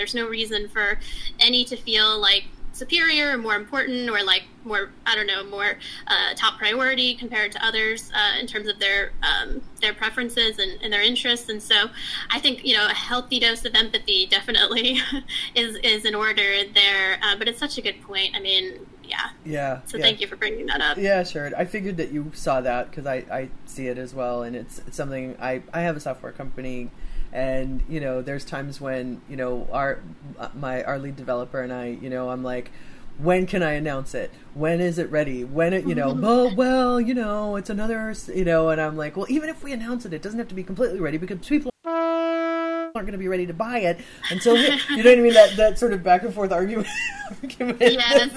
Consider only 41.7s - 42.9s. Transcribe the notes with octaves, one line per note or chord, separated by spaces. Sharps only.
E4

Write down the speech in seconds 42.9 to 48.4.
aren't going to be ready to buy it until, you know what I mean? That, that sort of back and forth argument. argument yes.